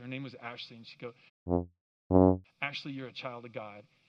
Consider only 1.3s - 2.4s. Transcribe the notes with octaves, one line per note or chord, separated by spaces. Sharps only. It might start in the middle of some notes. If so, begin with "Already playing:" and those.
F2
F#2